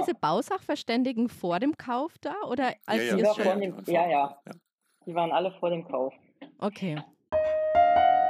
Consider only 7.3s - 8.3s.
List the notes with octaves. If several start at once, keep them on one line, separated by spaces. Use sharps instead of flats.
D#5
F5
F#5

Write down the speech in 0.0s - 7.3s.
diese Bausachverständigen vor dem Kauf da oder als ja, ja. Sie es schon? Dem, ja, ja, ja. Die waren alle vor dem Kauf. Okay.